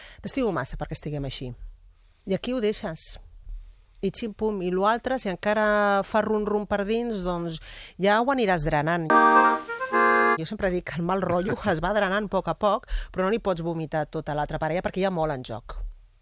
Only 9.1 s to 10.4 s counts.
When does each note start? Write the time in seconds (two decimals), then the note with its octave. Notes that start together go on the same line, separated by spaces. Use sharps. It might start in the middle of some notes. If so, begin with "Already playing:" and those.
Already playing: A#3 D#4 G4
9.35 C5
9.44 A#4
9.68 A#4
9.80 C5
9.92 A#3 F4 G#4 C5